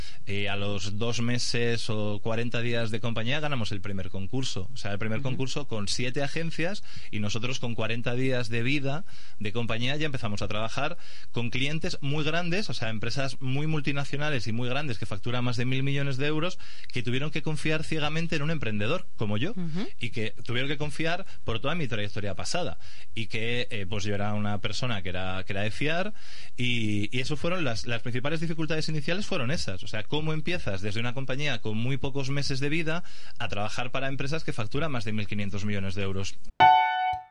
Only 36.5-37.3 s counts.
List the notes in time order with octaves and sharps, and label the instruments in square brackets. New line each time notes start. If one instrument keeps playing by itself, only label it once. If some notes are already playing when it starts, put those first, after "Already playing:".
[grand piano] F#5 A5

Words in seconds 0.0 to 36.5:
eh, a los dos meses o 40 días de compañía ganamos el primer concurso, o sea, el primer concurso con siete agencias y nosotros con 40 días de vida de compañía ya empezamos a trabajar con clientes muy grandes, o sea, empresas muy multinacionales y muy grandes que facturan más de mil millones de euros que tuvieron que confiar ciegamente en un emprendedor como yo y que tuvieron que confiar por toda mi trayectoria pasada y que eh, pues yo era una persona que era, que era de fiar y, y eso fueron las, las principales dificultades iniciales fueron esas, o sea, cómo empiezas desde una compañía con muy pocos meses de vida a trabajar para empresas que facturan más de 1.500 millones de euros